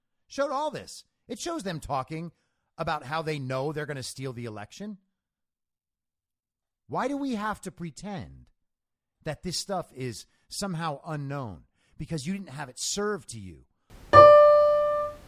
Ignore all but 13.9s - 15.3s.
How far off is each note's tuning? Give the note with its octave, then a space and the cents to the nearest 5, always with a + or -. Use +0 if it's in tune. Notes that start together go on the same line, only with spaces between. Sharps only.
D5 +10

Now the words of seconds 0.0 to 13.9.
Showed all this. It shows them talking about how they know they're going to steal the election. Why do we have to pretend that this stuff is somehow unknown because you didn't have it served to you